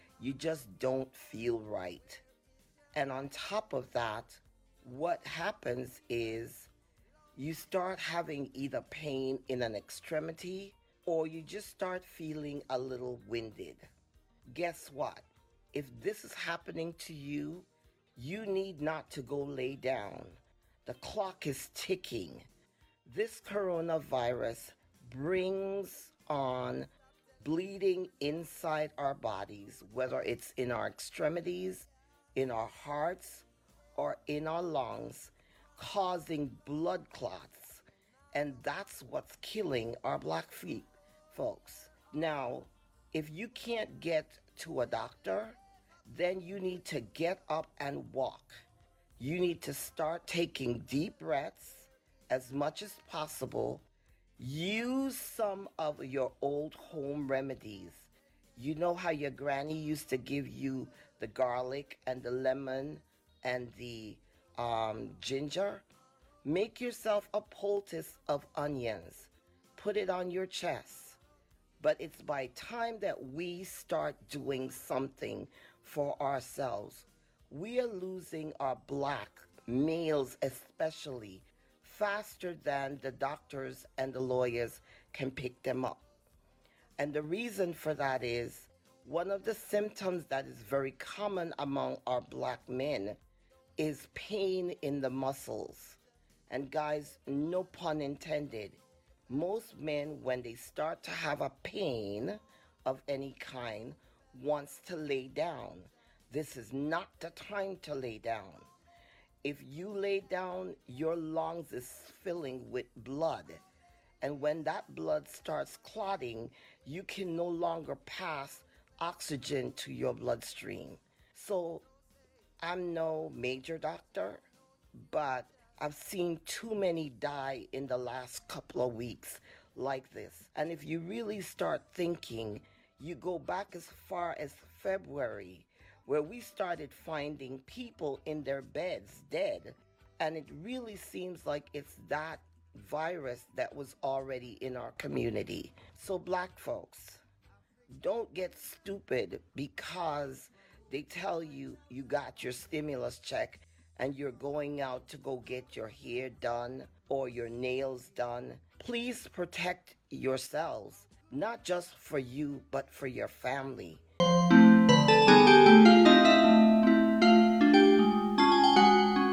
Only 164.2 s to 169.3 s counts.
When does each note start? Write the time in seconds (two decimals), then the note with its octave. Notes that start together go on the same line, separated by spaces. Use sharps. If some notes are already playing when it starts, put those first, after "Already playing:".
Already playing: F3 C5 C6
164.50 A3 C4 E4
164.89 D3 B4 B5
165.08 A4 A5
165.22 A5
165.27 G3 B3 D#4 G#4 G#5
165.47 G4 G5
165.66 A3 G4 G5
165.85 F4 F5
166.05 C4 D#4 E4 D#5
166.25 E4 E5
166.44 A3
166.83 C4 E4
167.21 A3 F4 F5
167.61 D4 F4
167.73 G4 G5
167.99 G#3
168.38 C#4 F4 A5
168.52 G#5
168.64 G5
168.76 G#3 F#4 F#5
169.16 C#4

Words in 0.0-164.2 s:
you just don't feel right. And on top of that, what happens is you start having either pain in an extremity or you just start feeling a little winded. Guess what? If this is happening to you, you need not to go lay down. The clock is ticking. This coronavirus brings on bleeding inside our bodies, whether it's in our extremities, in our hearts, or in our lungs, causing blood clots. And that's what's killing our black feet folks. Now, if you can't get to a doctor, then you need to get up and walk. You need to start taking deep breaths as much as possible. Use some of your old home remedies. You know how your granny used to give you the garlic and the lemon and the um, ginger? Make yourself a poultice of onions. Put it on your chest But it's by time that we start doing something for ourselves. We are losing our black males, especially, faster than the doctors and the lawyers can pick them up. And the reason for that is one of the symptoms that is very common among our black men is pain in the muscles. And guys, no pun intended, most men, when they start to have a pain of any kind, wants to lay down. This is not the time to lay down. If you lay down, your lungs is filling with blood. And when that blood starts clotting, you can no longer pass oxygen to your bloodstream. So I'm no major doctor, but I've seen too many die in the last couple of weeks like this. And if you really start thinking, you go back as far as February, where we started finding people in their beds dead. And it really seems like it's that virus that was already in our community. So, black folks, don't get stupid because they tell you you got your stimulus check and you're going out to go get your hair done or your nails done. Please protect yourselves, not just for you, but for your family.